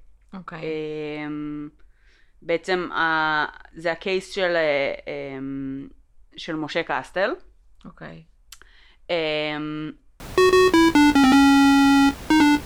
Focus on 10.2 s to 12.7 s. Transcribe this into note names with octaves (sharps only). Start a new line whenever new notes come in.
F#4
F#4
E4
D4
C#4
C4
C#4
D#4
D4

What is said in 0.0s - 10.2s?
אוקיי. אמ, בעצם ה- זה הקייס של, אה, אמ, של משה קסטל. אוקיי. אמ,